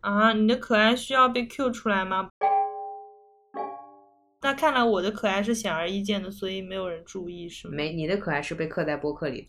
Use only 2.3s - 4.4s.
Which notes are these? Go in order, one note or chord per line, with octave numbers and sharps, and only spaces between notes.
G#4 D5 G5 C6
D4 G4 D5 F5 G#5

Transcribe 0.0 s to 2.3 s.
啊，你的可爱需要被 Q 出来吗？